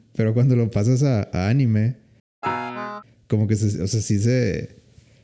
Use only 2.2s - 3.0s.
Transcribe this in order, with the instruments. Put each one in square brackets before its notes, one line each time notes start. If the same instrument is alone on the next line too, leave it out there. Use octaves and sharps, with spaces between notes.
[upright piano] B2 A#5 E6 [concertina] F5 G#5
[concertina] G#3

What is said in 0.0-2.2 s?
Pero cuando lo pasas a, a anime,